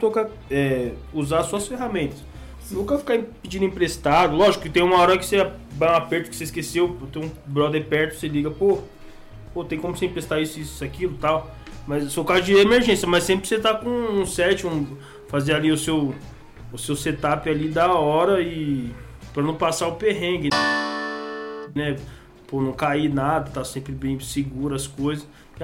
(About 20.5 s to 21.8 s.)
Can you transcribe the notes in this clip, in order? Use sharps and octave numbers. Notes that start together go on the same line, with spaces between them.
A3 D4 F#4 A4 B4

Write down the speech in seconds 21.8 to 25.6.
né? Pô, não cair nada, tá sempre bem seguro as coisas. E